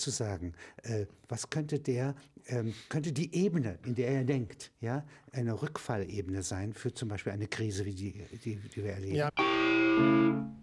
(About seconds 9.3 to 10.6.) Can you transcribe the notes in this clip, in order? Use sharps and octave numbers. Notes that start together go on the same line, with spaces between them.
E4 G4 G5 C#6
C#3 A3